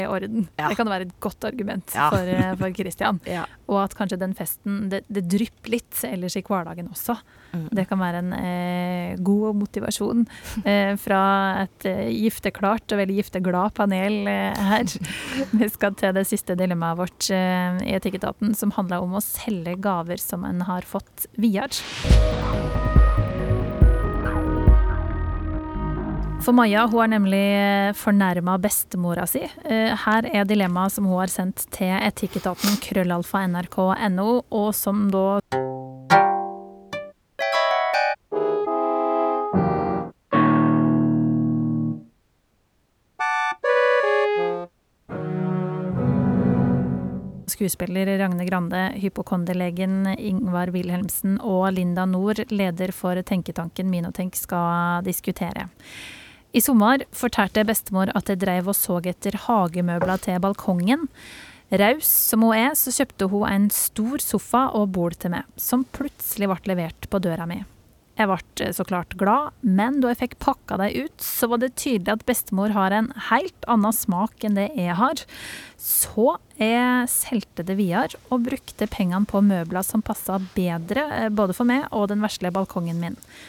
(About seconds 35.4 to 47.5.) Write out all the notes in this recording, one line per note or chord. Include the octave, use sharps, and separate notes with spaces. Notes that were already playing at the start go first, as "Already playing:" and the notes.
C3
G3 F4 G4 A#4 C#5
D5
C#5 E5 G5
D#5 E5 B5 C#6 E6 G#6
F#5
D5 D#5 G5 G#5 F#6 G6
D#2 E3 G#4
C4 E4 G#4
F#1 B1 E2 A#3 G4
A#2 D#3 C#5
F#5 A5 D6
B4 C#5 D5
G#4
F3
D#3 F#3
F1 A2 C#3 F#3 G3 B3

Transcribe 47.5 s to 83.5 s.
skuespiller Ragne Grande, hypokonderlegen Ingvar Wilhelmsen og Linda Nord, leder for tenketanken Minotenk, skal diskutere. I sommer fortalte bestemor at jeg dreiv og så etter hagemøbler til balkongen. Raus som hun er, så kjøpte hun en stor sofa og bord til meg, som plutselig ble levert på døra mi. Jeg ble så klart glad, men da jeg fikk pakka dem ut, så var det tydelig at bestemor har en helt annen smak enn det jeg har. Så jeg solgte det videre og brukte pengene på møbler som passa bedre eh, både for meg og den vesle balkongen min.